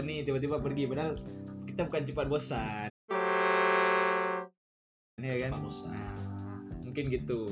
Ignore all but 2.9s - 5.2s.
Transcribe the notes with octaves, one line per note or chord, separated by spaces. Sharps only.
F#3 A3 G4 C5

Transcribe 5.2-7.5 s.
ya kan? Cepat bosan. Nah, mungkin gitu.